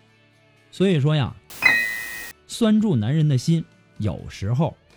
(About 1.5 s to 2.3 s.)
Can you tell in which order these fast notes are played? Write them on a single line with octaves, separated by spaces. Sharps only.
D#7 B6 A#6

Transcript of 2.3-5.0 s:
拴住男人的心，有时候